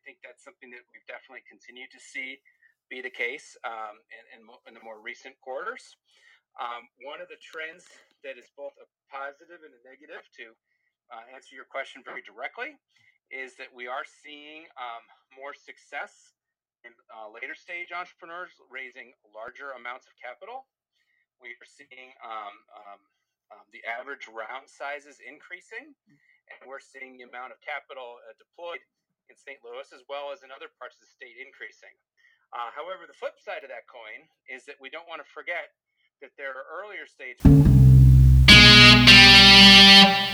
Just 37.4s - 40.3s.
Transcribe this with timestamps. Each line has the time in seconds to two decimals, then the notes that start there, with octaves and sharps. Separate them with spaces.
37.45 D3 C#4
37.65 C2
38.49 B1 G#3 B3
39.08 G3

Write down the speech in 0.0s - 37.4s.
think that's something that we've definitely continued to see be the case um, in, in, in, the more recent quarters. Um, one of the trends that is both a positive and a negative to uh, answer your question very directly is that we are seeing um, more success in uh, later stage entrepreneurs raising larger amounts of capital. We are seeing um, um, um, the average round sizes increasing, and we're seeing the amount of capital uh, deployed in St. Louis as well as in other parts of the state increasing. Uh, however, the flip side of that coin is that we don't want to forget that there are earlier stage